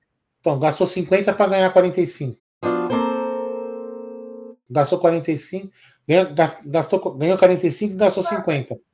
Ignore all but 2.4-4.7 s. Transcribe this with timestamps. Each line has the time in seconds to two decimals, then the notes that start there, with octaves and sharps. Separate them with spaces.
2.63 F3 B3 D4 F4 F#4
2.90 A#3 C4 A4 A#4 C5